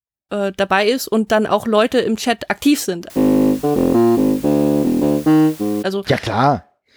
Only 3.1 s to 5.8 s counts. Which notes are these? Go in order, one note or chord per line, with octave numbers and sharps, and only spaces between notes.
G#1
D3
F1
A#2
G#1
D2
E1
D2
D#3
G#2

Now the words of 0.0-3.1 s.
äh, dabei ist und dann auch Leute im Chat aktiv sind.